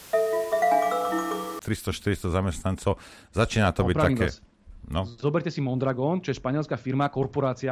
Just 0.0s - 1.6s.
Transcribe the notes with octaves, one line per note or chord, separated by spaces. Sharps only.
A4 E5
F4
G#4 E5
F5
D4 G#5
D6
B4 E6
D6
E4
D6
G#4 D6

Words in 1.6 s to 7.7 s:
300-400 zamestnancov, začína to byť také... Vás No. Zoberte si Mondragon, čo je španielská firma, korporácia,